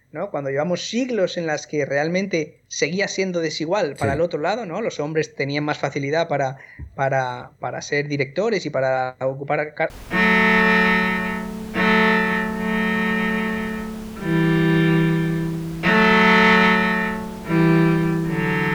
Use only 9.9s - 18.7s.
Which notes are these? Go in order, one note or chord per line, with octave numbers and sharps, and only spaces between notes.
F#3 A3
F#3 A3
F#3 A3
E3 G3
F#3 A3
E3 G3
D3 F#3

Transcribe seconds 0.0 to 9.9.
Cuando llevamos siglos en las que realmente seguía siendo desigual para el otro lado, ¿no? Los hombres tenían más facilidad para, para, ser directores y para ocupar